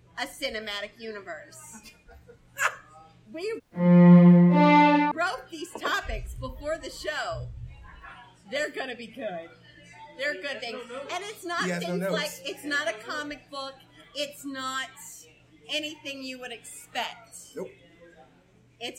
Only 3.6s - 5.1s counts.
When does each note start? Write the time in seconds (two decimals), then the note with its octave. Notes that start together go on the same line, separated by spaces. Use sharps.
3.76 F3
4.53 D4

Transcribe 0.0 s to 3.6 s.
a cinematic universe. we